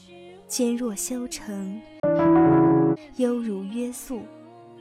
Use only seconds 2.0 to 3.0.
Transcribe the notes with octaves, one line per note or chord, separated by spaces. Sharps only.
E3 D4
E4
E3
F#4
C#3
E4
C#3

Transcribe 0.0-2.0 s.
肩若削成，